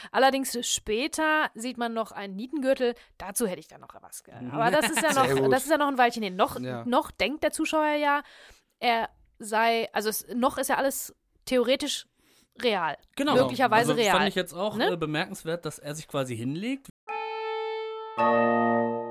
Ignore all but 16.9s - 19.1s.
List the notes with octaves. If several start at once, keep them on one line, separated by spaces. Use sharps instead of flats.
A4 G#5
A#2 D5 D#5 A5 C#6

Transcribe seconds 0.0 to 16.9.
Allerdings später sieht man noch einen Nietengürtel. Dazu hätte ich dann noch was. ge- Aber das ist ja noch, das ist ja noch ein Weilchen hin. Noch, Ja. noch denkt der Zuschauer ja, er sei, also es, noch ist ja alles theoretisch real. Genau. Möglicherweise also, real. Fand ich jetzt auch Ne? äh, bemerkenswert, dass er sich quasi hinlegt.